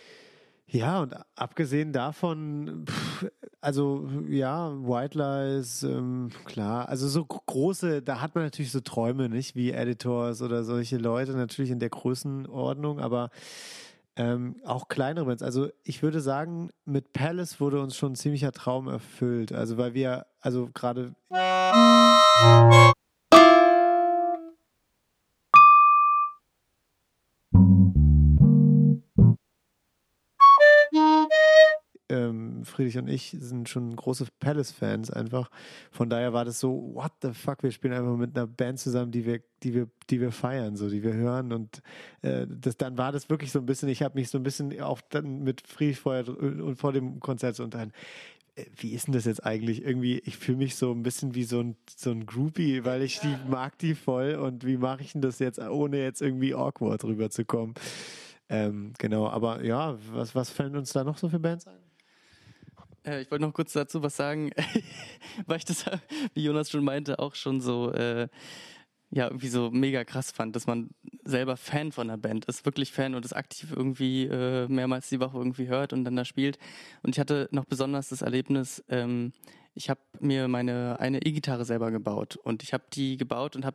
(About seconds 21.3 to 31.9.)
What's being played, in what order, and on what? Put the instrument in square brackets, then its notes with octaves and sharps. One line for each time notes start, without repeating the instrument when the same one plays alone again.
[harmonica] F#3 F#4
[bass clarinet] A#3 [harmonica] D#5 C6 E6
[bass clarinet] A#2
[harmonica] C5 C#5 C#6
[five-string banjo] E4 [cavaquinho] F4 D6 D#6
[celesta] D6 D#7
[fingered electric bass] G2 F#3 G3 C4
D2
D3 G3 A#3
A#2 E3 G3
[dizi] C#6
D5
D#4
D#5